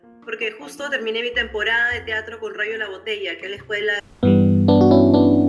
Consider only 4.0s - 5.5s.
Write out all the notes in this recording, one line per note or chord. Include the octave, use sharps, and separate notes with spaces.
G2 E3 G3 B3
B3 D4
F#4
C#4 E4
B3 D4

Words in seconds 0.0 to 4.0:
porque justo terminé mi temporada de teatro con Rayo La Botella, que es la escuela